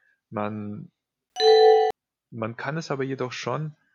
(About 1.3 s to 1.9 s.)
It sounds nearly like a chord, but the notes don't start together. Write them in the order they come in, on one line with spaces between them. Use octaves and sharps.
F#5 A4 G5 B4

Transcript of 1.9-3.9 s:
man kann es aber jedoch schon